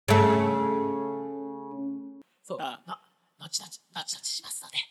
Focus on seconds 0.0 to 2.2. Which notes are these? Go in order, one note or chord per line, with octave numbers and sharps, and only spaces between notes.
C#3 A3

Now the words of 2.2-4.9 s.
そう。あな後々後々しますので